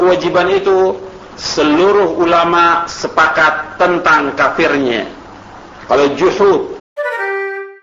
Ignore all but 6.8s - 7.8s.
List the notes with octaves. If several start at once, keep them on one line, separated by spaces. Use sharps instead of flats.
D5
B4
A#4
G4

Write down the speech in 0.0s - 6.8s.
kewajiban itu seluruh ulama sepakat tentang kafirnya. Kalau juhud